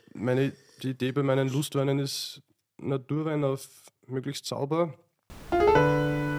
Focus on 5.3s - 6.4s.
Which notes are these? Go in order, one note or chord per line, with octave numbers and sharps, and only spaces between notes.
F4
G#4
A4
D3 B4